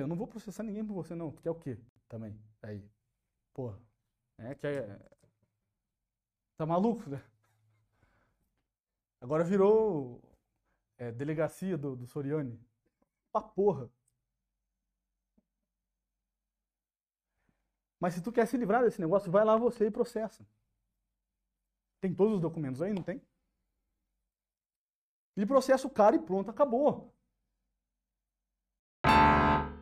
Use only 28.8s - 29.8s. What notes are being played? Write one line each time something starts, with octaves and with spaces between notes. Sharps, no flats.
E1 D2 A5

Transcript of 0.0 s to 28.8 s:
eu não vou processar ninguém por você não, quer o quê também, aí, porra, é, que é, tá maluco, né? Agora virou é, delegacia do, do Soriani, pra porra. Mas se tu quer se livrar desse negócio, vai lá você e processa. Tem todos os documentos aí, não tem? E processa o cara e pronto, acabou.